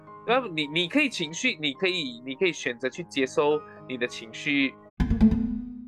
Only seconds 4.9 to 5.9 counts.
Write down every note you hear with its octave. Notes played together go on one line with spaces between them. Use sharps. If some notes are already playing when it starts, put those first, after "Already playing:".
B3
A#3
A3
B3